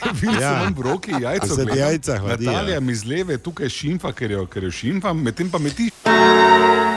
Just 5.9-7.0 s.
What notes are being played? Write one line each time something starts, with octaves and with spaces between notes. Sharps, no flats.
F#2 A3 A#5